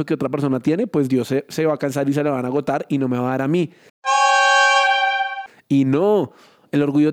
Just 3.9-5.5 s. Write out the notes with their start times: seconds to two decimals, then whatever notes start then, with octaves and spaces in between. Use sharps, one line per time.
4.06 C#5 G5 G#5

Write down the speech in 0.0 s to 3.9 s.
que otra persona tiene, pues Dios se, se va a cansar y se le van a agotar y no me va a dar a mí.